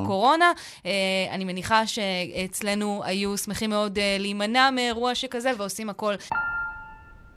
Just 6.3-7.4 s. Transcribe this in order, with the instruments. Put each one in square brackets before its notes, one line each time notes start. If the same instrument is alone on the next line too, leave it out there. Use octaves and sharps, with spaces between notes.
[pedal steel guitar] A5 F6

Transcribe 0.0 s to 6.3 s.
בקורונה. אה, אני מניחה שאצלנו היו שמחים מאוד אה, להימנע מאירוע שכזה, ועושים הכל